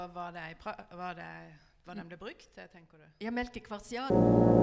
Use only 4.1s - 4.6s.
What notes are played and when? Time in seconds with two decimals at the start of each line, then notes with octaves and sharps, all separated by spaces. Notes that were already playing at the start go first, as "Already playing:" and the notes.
Already playing: A#1 G#2 F#3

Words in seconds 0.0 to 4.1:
var det, var det hva den ble brukt til, tenker du? Ja, Melkekvarts, ja.